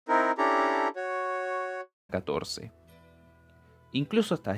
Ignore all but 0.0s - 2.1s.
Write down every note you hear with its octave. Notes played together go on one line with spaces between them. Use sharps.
C4 D#4 E4 A#4
C#4 D4 E4 G4 A4 A#5
F#4 C#5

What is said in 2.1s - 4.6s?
14. Incluso hasta